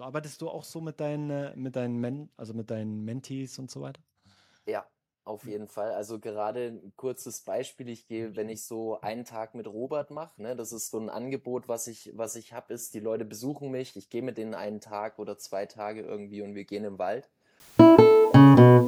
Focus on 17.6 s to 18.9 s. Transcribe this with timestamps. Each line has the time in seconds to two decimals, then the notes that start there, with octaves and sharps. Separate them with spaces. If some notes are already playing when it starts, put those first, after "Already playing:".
17.79 E4
17.98 A4
18.34 C#3
18.57 B2